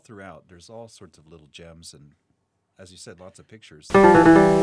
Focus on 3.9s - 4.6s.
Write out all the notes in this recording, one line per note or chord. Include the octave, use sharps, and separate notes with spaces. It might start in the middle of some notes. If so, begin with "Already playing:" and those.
G3
F3
E3
E3
G3